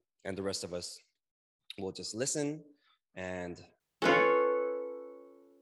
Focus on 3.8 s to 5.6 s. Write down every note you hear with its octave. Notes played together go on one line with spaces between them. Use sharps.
C#4 F4 A4 B4 C#5